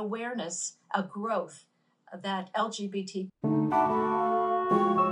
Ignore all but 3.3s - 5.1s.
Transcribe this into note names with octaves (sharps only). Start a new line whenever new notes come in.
D3 A3 D#4
F#4 E5 F#5 A5 B5 D6
A3 A4 B5
F5
F3 G#3 F4 G5 C#6
C#5 E6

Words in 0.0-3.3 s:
awareness, a growth that LGBT